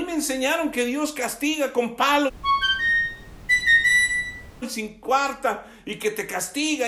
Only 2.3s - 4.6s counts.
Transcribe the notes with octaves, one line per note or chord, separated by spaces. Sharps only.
C#6
G6
A#6
B6
A#6
B6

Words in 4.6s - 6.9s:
y sin cuarta y que te castiga